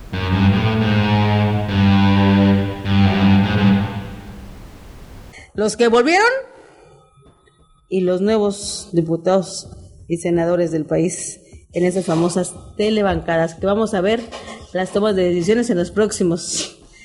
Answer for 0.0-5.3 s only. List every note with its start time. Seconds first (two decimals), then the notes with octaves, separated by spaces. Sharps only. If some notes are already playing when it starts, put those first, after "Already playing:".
0.13 F#2
0.32 G2
0.53 A2
0.81 G#2
1.68 G2
2.85 G2
3.06 F#2
3.14 G2
3.43 G#2
3.57 G2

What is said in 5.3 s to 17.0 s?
los que volvieron y los nuevos diputados y senadores del país en esas famosas telebancadas que vamos a ver las tomas de decisiones en los próximos